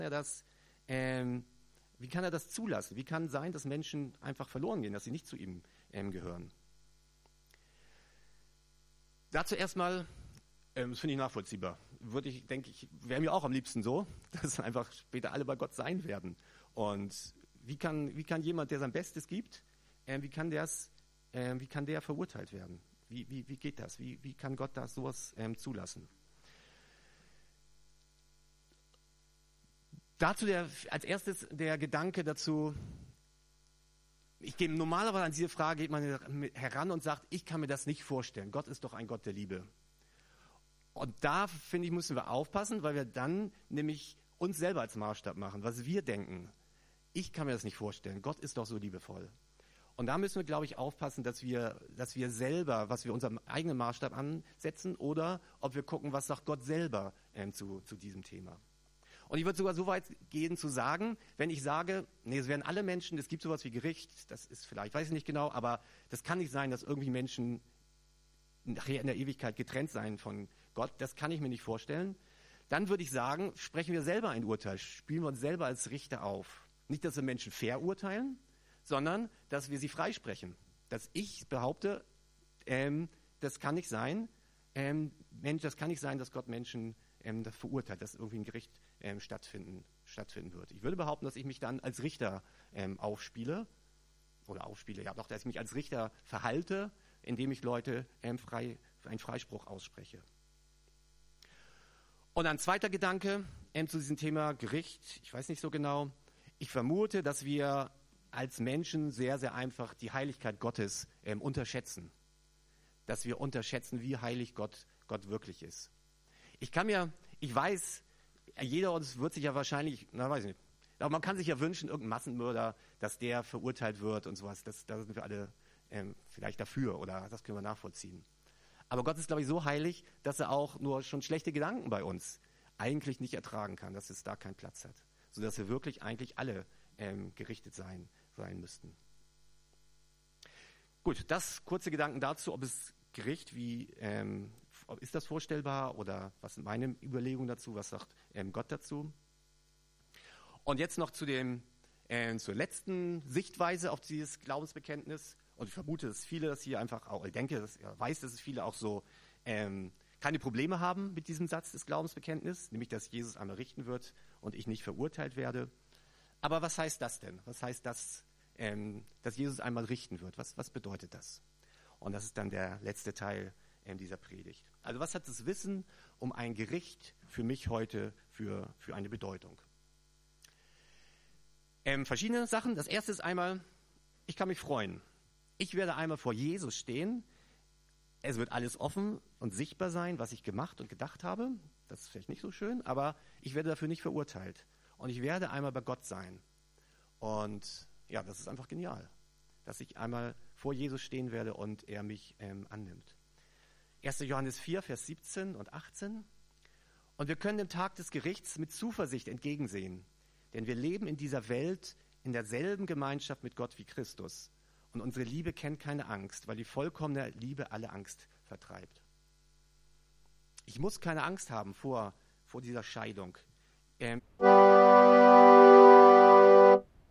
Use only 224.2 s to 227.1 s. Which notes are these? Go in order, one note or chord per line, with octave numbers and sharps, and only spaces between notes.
G3 B3 G4 B4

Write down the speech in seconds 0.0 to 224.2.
er das, ähm, wie kann er das zulassen? Wie kann sein, dass Menschen einfach verloren gehen, dass sie nicht zu ihm ähm, gehören? Dazu erstmal, ähm, das finde ich nachvollziehbar. Würde ich, denke ich, wäre mir auch am liebsten so, dass einfach später alle bei Gott sein werden. Und wie kann, wie kann jemand, der sein Bestes gibt, äh, wie kann der's, äh, wie kann der verurteilt werden? Wie, wie, wie geht das? Wie, wie kann Gott das sowas ähm, zulassen? Dazu der, als erstes der Gedanke dazu, ich gehe normalerweise an diese Frage geht man heran und sagt, ich kann mir das nicht vorstellen. Gott ist doch ein Gott der Liebe. Und da, finde ich, müssen wir aufpassen, weil wir dann nämlich uns selber als Maßstab machen, was wir denken. Ich kann mir das nicht vorstellen. Gott ist doch so liebevoll. Und da müssen wir, glaube ich, aufpassen, dass wir, dass wir selber, was wir unserem eigenen Maßstab ansetzen oder ob wir gucken, was sagt Gott selber ähm, zu, zu diesem Thema. Und ich würde sogar so weit gehen zu sagen, wenn ich sage, nee, es werden alle Menschen, es gibt sowas wie Gericht, das ist vielleicht, weiß ich nicht genau, aber das kann nicht sein, dass irgendwie Menschen nachher in der Ewigkeit getrennt sein von Gott, das kann ich mir nicht vorstellen. Dann würde ich sagen, sprechen wir selber ein Urteil, spielen wir uns selber als Richter auf. Nicht, dass wir Menschen verurteilen, sondern dass wir sie freisprechen. Dass ich behaupte, ähm, das kann nicht sein, ähm, Mensch, das kann nicht sein, dass Gott Menschen ähm, das verurteilt, dass irgendwie ein Gericht ähm, stattfinden, stattfinden wird. Ich würde behaupten, dass ich mich dann als Richter ähm, aufspiele, oder aufspiele, ja doch, dass ich mich als Richter verhalte, indem ich Leute ähm, frei, einen Freispruch ausspreche. Und ein zweiter Gedanke ähm, zu diesem Thema Gericht, ich weiß nicht so genau, ich vermute, dass wir als Menschen sehr, sehr einfach die Heiligkeit Gottes ähm, unterschätzen. Dass wir unterschätzen, wie heilig Gott, Gott wirklich ist. Ich kann mir, ich weiß, jeder uns wird sich ja wahrscheinlich, na weiß ich nicht, aber man kann sich ja wünschen, irgendein Massenmörder, dass der verurteilt wird und sowas. Das, da sind wir alle ähm, vielleicht dafür oder das können wir nachvollziehen. Aber Gott ist, glaube ich, so heilig, dass er auch nur schon schlechte Gedanken bei uns eigentlich nicht ertragen kann, dass es da keinen Platz hat. Sodass wir wirklich eigentlich alle ähm, gerichtet sein, sein müssten. Gut, das kurze Gedanken dazu, ob es Gericht wie, ähm, ist das vorstellbar oder was sind meine Überlegungen dazu, was sagt ähm, Gott dazu? Und jetzt noch zu dem, äh, zur letzten Sichtweise auf dieses Glaubensbekenntnis. Und ich vermute, dass viele das hier einfach auch, ich denke, dass, ich weiß, dass es viele auch so ähm, keine Probleme haben mit diesem Satz des Glaubensbekenntnisses, nämlich dass Jesus einmal richten wird und ich nicht verurteilt werde. Aber was heißt das denn? Was heißt das, ähm, dass Jesus einmal richten wird? Was, was bedeutet das? Und das ist dann der letzte Teil ähm, dieser Predigt. Also was hat das Wissen um ein Gericht für mich heute für, für eine Bedeutung? Ähm, verschiedene Sachen. Das erste ist einmal, ich kann mich freuen. Ich werde einmal vor Jesus stehen. Es wird alles offen und sichtbar sein, was ich gemacht und gedacht habe. Das ist vielleicht nicht so schön, aber ich werde dafür nicht verurteilt. Und ich werde einmal bei Gott sein. Und ja, das ist einfach genial, dass ich einmal vor Jesus stehen werde und er mich ähm, annimmt. 1. Johannes 4, Vers 17 und 18. Und wir können dem Tag des Gerichts mit Zuversicht entgegensehen, denn wir leben in dieser Welt in derselben Gemeinschaft mit Gott wie Christus. Und unsere Liebe kennt keine Angst, weil die vollkommene Liebe alle Angst vertreibt. Ich muss keine Angst haben vor, vor dieser Scheidung. Ähm,